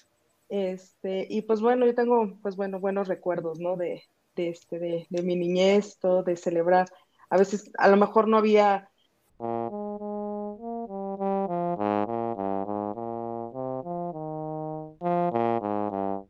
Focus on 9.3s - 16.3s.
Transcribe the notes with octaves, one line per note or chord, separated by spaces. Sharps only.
A#2
G#3
G#3
A#3
G3
G3
F3
G#2
A#2
G2
G#2
A#2
C3
F3
D#3
F3
A#2
G#2
G2